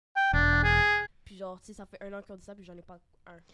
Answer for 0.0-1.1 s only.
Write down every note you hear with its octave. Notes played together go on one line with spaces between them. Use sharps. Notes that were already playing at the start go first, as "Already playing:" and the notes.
G5
E1 D4
G#4